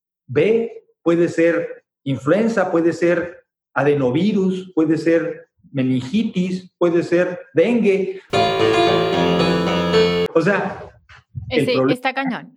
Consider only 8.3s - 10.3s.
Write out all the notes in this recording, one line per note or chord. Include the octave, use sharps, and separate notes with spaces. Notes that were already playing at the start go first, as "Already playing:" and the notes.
A1 F4
A2
F4
A1
F2
E3
F2
A3